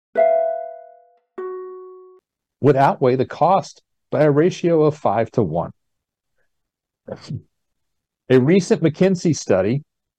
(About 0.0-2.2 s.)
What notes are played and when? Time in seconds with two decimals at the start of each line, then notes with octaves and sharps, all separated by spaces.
0.15 B4 E5 F5
1.38 F#4